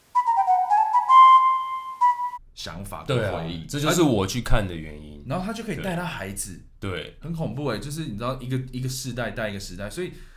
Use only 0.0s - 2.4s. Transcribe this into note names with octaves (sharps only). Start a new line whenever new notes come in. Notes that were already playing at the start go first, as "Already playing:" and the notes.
B5
A#5
G5
F#5
G#5
A5
B5
C6
B5